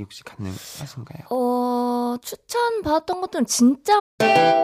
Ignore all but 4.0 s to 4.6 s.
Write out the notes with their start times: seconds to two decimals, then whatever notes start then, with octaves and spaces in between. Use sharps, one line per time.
4.20 A3 G4
4.35 E3